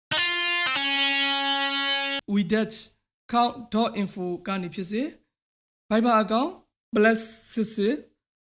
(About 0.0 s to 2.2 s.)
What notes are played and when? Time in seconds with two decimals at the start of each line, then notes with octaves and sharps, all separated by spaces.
0.13 D#4
0.17 F4
0.67 C4
0.75 C#4